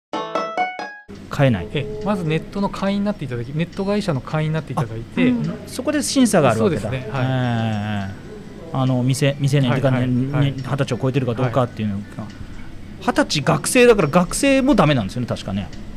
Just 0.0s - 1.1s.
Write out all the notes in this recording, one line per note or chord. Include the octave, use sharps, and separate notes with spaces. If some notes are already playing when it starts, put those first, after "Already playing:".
E3 A3
E5
F#5
G#5